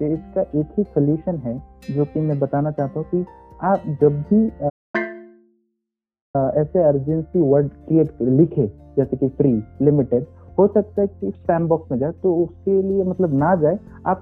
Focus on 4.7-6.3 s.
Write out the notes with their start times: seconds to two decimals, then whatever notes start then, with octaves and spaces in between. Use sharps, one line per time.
4.95 A3 F4 G6 A6 B6 C7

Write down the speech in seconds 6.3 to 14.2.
ऐसे अर्जेंसी वर्ड क्रिएट लिखे जैसे कि फ्री लिमिटेड हो सकता है कि स्पैम बॉक्स में जाए तो उसके लिए मतलब ना जाए। आप